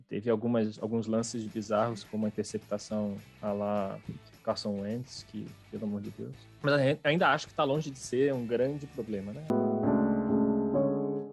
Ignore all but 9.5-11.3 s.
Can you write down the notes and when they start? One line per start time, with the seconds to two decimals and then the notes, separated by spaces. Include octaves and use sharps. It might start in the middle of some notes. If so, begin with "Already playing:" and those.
Already playing: A2 G#3 B3 F#4 B4
9.83 D2 C#3 G#3 D4
10.28 D2 C#3 G#3 D4
10.74 D3 G#3 C#4 G#4 C#5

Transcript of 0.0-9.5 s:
Teve algumas, alguns lances bizarros, como a interceptação a lá Carson Wentz, que, pelo amor de Deus. Mas ainda acho que está longe de ser um grande problema, né?